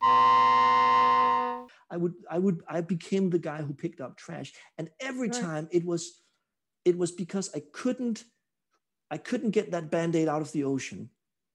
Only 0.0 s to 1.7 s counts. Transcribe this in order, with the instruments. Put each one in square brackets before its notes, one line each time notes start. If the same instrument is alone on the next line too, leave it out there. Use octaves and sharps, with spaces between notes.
[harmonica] B3 A#5 C6